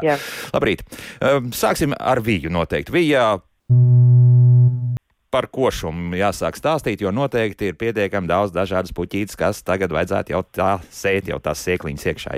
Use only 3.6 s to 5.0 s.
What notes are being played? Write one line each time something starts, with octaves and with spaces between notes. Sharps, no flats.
B2